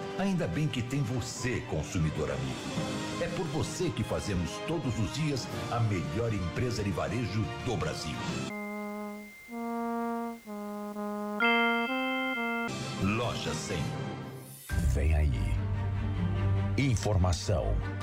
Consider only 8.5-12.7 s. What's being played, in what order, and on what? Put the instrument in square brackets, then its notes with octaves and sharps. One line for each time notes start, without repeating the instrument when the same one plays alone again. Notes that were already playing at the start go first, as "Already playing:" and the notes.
Already playing: [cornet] G#3 [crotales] C7
[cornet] A#3
G#3
G#3
[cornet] A#3 [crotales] F6 C7 E7 G7
[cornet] C4
A#3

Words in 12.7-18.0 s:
Loja 100. Vem aí. Informação,